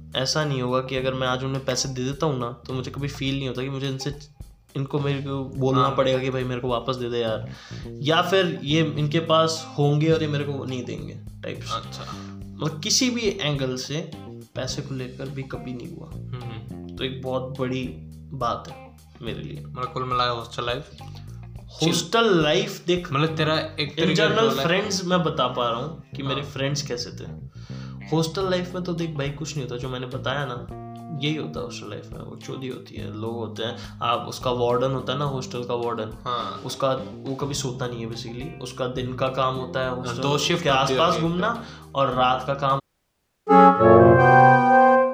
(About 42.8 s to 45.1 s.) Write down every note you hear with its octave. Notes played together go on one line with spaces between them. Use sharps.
F#3 C#4 G#4 A4
F#2 A#2 A4 C#5
C3 F#4 C5
B3 G5
C5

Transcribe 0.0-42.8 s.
ऐसा नहीं होगा कि अगर मैं आज उन्हें पैसे दे देता हूँ ना तो मुझे कभी फील नहीं होता कि मुझे इनसे इनको मेरे को बोलना हाँ। पड़ेगा कि भाई मेरे को वापस दे दे यार। या फिर ये इनके पास होंगे और ये मेरे को नहीं देंगे टाइप्स अच्छा। मतलब किसी भी एंगल से पैसे को लेकर भी कभी नहीं हुआ। हम्म। तो एक बहुत बड़ी बात है मेरे लिए। मतलब कुल मिलाया हॉस्टल लाइफ हॉस्टल लाइफ देख मतलब तेरा एक इन जनरल फ्रेंड्स मैं बता पा रहा हूँ कि मेरे फ्रेंड्स कैसे थे। हॉस्टल लाइफ में तो देख भाई कुछ नहीं होता जो मैंने बताया ना यही होता है हॉस्टल लाइफ में। वो चोरी होती है लोग होते हैं। आप उसका वार्डन होता है ना हॉस्टल का वार्डन हाँ। उसका वो कभी सोता नहीं है बेसिकली उसका दिन का काम होता है दो shift के आसपास घूमना और रात का काम